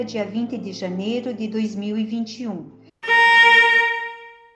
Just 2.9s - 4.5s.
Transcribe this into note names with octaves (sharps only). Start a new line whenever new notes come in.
A#4